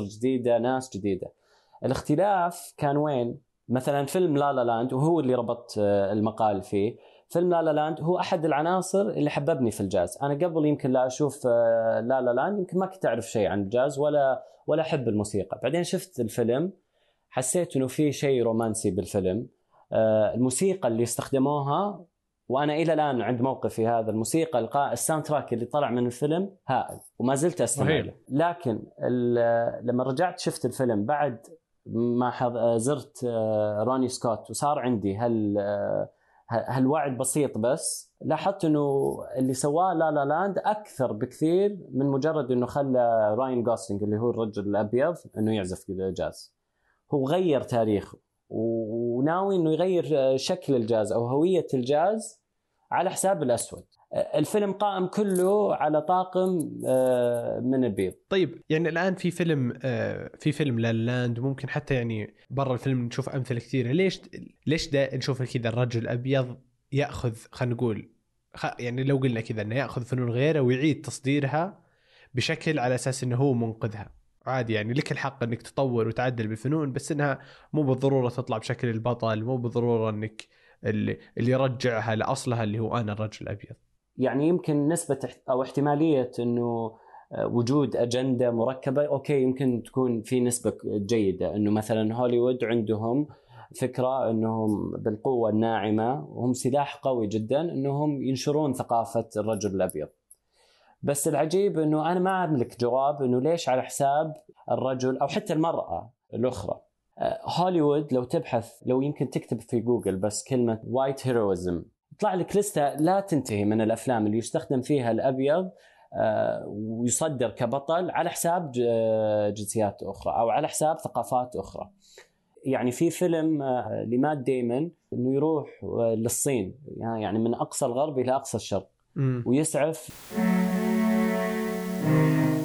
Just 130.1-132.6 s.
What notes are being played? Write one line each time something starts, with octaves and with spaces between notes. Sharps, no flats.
F#3 A3
F#3 A3
C3 D#3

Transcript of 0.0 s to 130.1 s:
جديدة ناس جديدة. الاختلاف كان وين؟ مثلا فيلم لا لا لاند وهو اللي ربطت آه، المقال فيه. فيلم لا لا لاند هو أحد العناصر اللي حببني في الجاز. أنا قبل يمكن لا أشوف آه، لا لا لاند يمكن ما كنت أعرف شيء عن الجاز ولا ولا أحب الموسيقى. بعدين شفت الفيلم حسيت إنه في شيء رومانسي بالفيلم. آه، الموسيقى اللي استخدموها وأنا إلى الآن عند موقف في هذا الموسيقى القاء ال soundtrack اللي طلع من الفيلم هائل وما زلت أستمع. له. لكن لما رجعت شفت الفيلم بعد ما حض- زرت آه، روني سكوت وصار عندي هال آه، هالوعي البسيط بس لاحظت إنه اللي سواه لا لا لاند أكثر بكثير من مجرد إنه خلى راين جوسلينج اللي هو الرجل الأبيض إنه يعزف جاز. هو غير تاريخه وناوي إنه يغير شكل الجاز أو هوية الجاز على حساب الأسود. الفيلم قائم كله على طاقم آه، من البيض. طيب يعني الآن في فيلم آه، في فيلم لا لاند وممكن حتى يعني برا الفيلم نشوف أمثلة كثيرة. ليش ليش دا نشوف كذا الرجل الابيض يأخذ خلينا نقول يعني لو قلنا كذا إنه يأخذ فنون غيره ويعيد تصديرها بشكل على أساس إنه هو منقذها. عادي يعني لك الحق إنك تطور وتعدل بالفنون بس إنها مو بالضرورة تطلع بشكل البطل مو بالضرورة إنك اللي, اللي يرجعها لأصلها اللي هو أنا الرجل الأبيض. يعني يمكن نسبة احت- أو احتمالية أنه آه، وجود أجندة مركبة أوكي يمكن تكون في نسبة ك- جيدة أنه مثلا هوليوود عندهم فكرة أنهم بالقوة الناعمة وهم سلاح قوي جدا أنهم ينشرون ثقافة الرجل الأبيض. بس العجيب أنه أنا ما أملك جواب أنه ليش على حساب الرجل أو حتى المرأة الأخرى آه، هوليوود لو تبحث لو يمكن تكتب في جوجل بس كلمة white heroism يطلع لك list ة لا تنتهي من الأفلام اللي يستخدم فيها الأبيض آه، ويصدر كبطل على حساب ج- جنسيات أخرى أو على حساب ثقافات أخرى. يعني في فيلم آه، لمات ديمون إنه يروح آه، للصين يعني من أقصى الغرب إلى أقصى الشرق. ويسعف